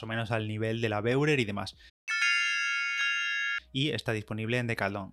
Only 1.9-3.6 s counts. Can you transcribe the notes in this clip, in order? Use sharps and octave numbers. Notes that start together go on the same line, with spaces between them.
F6 A6 C#7 E7
F6 G#6 C7 C#7 D#7 F7
F6 G#6 F7